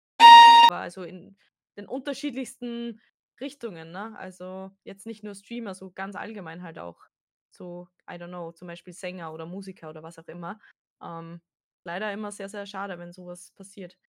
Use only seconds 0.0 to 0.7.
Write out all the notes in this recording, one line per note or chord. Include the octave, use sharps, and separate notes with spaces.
A#5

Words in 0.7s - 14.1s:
war. Also in den unterschiedlichsten Richtungen, ne? Also jetzt nicht nur Streamer, so ganz allgemein halt auch so, I don't know, zum Beispiel Sänger oder Musiker oder was auch immer. Ähm, leider immer sehr, sehr schade, wenn sowas passiert.